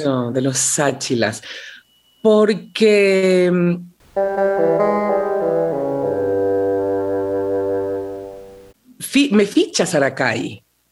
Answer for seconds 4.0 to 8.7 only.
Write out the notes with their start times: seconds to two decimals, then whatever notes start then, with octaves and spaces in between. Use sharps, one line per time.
4.16 G3
4.37 G3
4.58 E3
4.79 G#3
5.10 G3
5.41 E3
5.73 C#3
6.04 G2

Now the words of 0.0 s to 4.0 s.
Claro, de los Sáchilas. Porque mm,